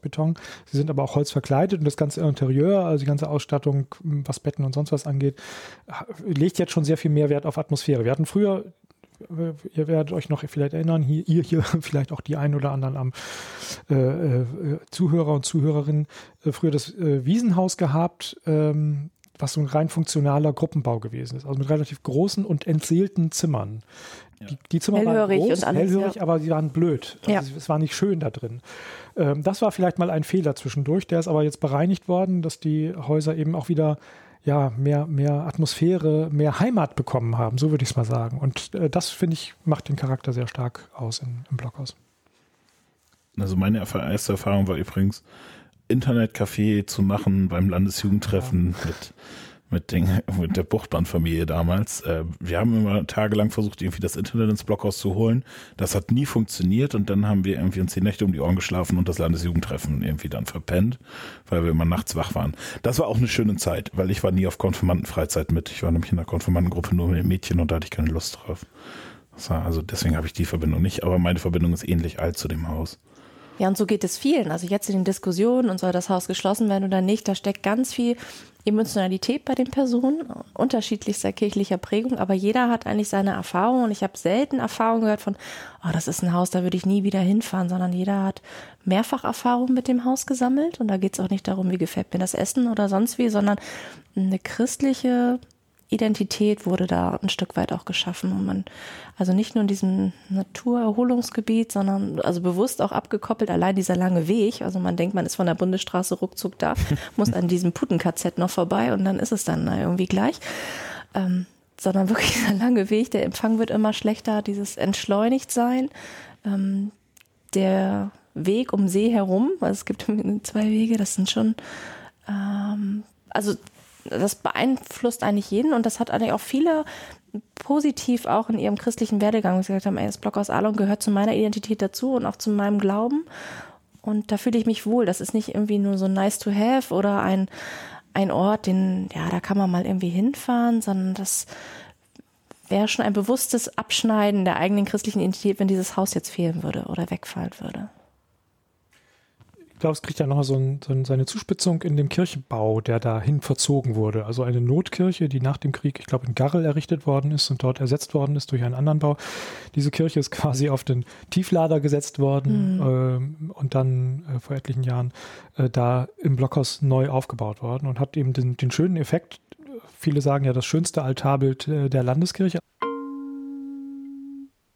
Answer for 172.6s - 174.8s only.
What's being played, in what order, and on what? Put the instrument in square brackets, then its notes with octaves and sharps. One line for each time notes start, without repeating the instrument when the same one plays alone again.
[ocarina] C#4 [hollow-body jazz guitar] A#4 C6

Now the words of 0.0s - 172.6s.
Beton. Sie sind aber auch Holz verkleidet und das ganze Interieur, also die ganze Ausstattung, was Betten und sonst was angeht, legt jetzt schon sehr viel mehr Wert auf Atmosphäre. Wir hatten früher ihr werdet euch noch vielleicht erinnern, hier, ihr hier vielleicht auch die ein oder anderen am äh, äh, Zuhörer und Zuhörerinnen äh, früher das äh, Wiesenhaus gehabt, ähm, was so ein rein funktionaler Gruppenbau gewesen ist, also mit relativ großen und entseelten Zimmern. Ja. Die, die, Zimmer hellhörig waren groß, und alles, hellhörig, ja. aber sie waren blöd. Also ja. Es war nicht schön da drin. Ähm, das war vielleicht mal ein Fehler zwischendurch, der ist aber jetzt bereinigt worden, dass die Häuser eben auch wieder ja, mehr, mehr Atmosphäre, mehr Heimat bekommen haben, so würde ich es mal sagen. Und äh, das, finde ich, macht den Charakter sehr stark aus in, im Blockhaus. Also meine erste Erfahrung war übrigens, Internetcafé zu machen beim Landesjugendtreffen ja. mit mit, den, mit der Buchtbahnfamilie damals. Äh, wir haben immer tagelang versucht, irgendwie das Internet ins Blockhaus zu holen. Das hat nie funktioniert und dann haben wir irgendwie uns die Nächte um die Ohren geschlafen und das Landesjugendtreffen irgendwie dann verpennt, weil wir immer nachts wach waren. Das war auch eine schöne Zeit, weil ich war nie auf Konfirmandenfreizeit mit. Ich war nämlich in der Konfirmandengruppe nur mit Mädchen und da hatte ich keine Lust drauf. also deswegen habe ich die Verbindung nicht, aber meine Verbindung ist ähnlich alt zu dem Haus. Ja, und so geht es vielen. Also jetzt in den Diskussionen und soll das Haus geschlossen werden oder nicht, da steckt ganz viel Emotionalität bei den Personen, unterschiedlichster kirchlicher Prägung, aber jeder hat eigentlich seine Erfahrungen und ich habe selten Erfahrungen gehört von, oh, das ist ein Haus, da würde ich nie wieder hinfahren, sondern jeder hat mehrfach Erfahrungen mit dem Haus gesammelt und da geht es auch nicht darum, wie gefällt mir das Essen oder sonst wie, sondern eine christliche Identität wurde da ein Stück weit auch geschaffen und man also nicht nur in diesem Naturerholungsgebiet, sondern also bewusst auch abgekoppelt, allein dieser lange Weg, also man denkt, man ist von der Bundesstraße ruckzuck da, muss an diesem Putten-KZ noch vorbei und dann ist es dann irgendwie gleich. Ähm, sondern wirklich dieser lange Weg, der Empfang wird immer schlechter, dieses entschleunigt sein, ähm, der Weg um See herum, also es gibt zwei Wege, das sind schon ähm, also das beeinflusst eigentlich jeden und das hat eigentlich auch viele positiv auch in ihrem christlichen Werdegang gesagt haben, ey, das Block aus Alon gehört zu meiner Identität dazu und auch zu meinem Glauben. Und da fühle ich mich wohl. Das ist nicht irgendwie nur so nice to have oder ein, ein Ort, den, ja, da kann man mal irgendwie hinfahren, sondern das wäre schon ein bewusstes Abschneiden der eigenen christlichen Identität, wenn dieses Haus jetzt fehlen würde oder wegfallen würde ich glaube, es kriegt ja nochmal so, ein, so seine Zuspitzung in dem Kirchenbau, der dahin verzogen wurde. Also eine Notkirche, die nach dem Krieg, ich glaube, in Garrel errichtet worden ist und dort ersetzt worden ist durch einen anderen Bau. Diese Kirche ist quasi auf den Tieflader gesetzt worden mhm. äh, und dann äh, vor etlichen Jahren äh, da im Blockhaus neu aufgebaut worden und hat eben den, den schönen Effekt, viele sagen ja das schönste Altarbild äh, der Landeskirche.